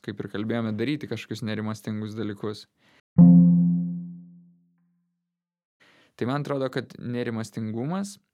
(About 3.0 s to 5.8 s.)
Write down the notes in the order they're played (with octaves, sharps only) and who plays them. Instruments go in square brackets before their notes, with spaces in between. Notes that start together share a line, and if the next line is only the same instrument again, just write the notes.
[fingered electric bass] F3 C4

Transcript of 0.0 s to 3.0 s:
kaip ir kalbėjome, daryti kažkokius nerimastingus dalykus.